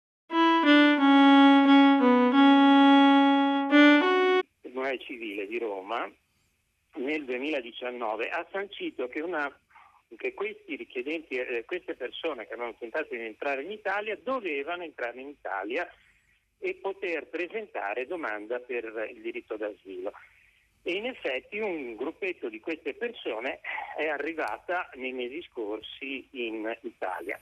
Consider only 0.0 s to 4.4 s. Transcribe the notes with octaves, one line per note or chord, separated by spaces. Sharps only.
E4
D4
C#4
C#4
B3
C#4
D4
F#4